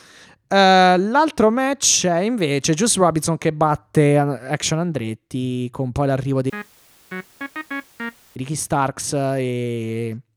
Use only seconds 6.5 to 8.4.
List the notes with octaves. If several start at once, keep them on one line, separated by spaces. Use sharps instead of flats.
G#3
F#3
C#4
D#4
C#4
A#3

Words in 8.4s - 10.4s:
Ricky Starks e